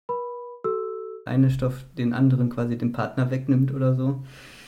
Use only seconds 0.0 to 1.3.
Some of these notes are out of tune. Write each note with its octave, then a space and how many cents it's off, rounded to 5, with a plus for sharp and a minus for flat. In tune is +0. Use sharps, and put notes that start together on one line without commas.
B4 -45 B5 +0
F#4 +40 A4 +0 E6 +0